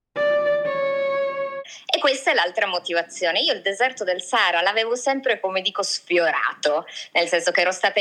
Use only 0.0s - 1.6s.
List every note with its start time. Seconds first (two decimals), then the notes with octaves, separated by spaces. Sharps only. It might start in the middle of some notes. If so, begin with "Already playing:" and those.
0.16 D5
0.66 C#5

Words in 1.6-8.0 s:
E questa è l'altra motivazione. Io il deserto del Sahara l'avevo sempre, come dico, sfiorato, nel senso che ero stata